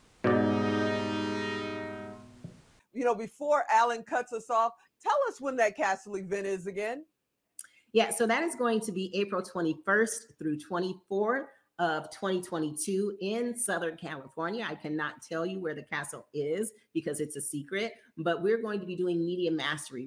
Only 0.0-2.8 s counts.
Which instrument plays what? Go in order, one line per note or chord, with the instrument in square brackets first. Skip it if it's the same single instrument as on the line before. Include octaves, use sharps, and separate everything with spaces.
[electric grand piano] G#2 [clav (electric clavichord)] B2 D5 [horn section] G3 G#3 D#4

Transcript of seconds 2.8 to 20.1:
You know, before Alan cuts us off, tell us when that castle event is again. Yeah, so that is going to be April 21st through 24th of 2022 in Southern California. I cannot tell you where the castle is because it's a secret, but we're going to be doing media mastery.